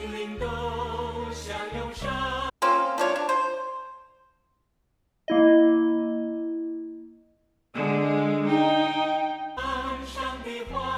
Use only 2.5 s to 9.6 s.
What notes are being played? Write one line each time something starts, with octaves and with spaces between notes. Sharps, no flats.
A#3 C4 C#4 F4
F3 D4 C#5
D4
C5
A#3 E4 D#5
D3 G#3
D#4 G5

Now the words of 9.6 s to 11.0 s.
深的欢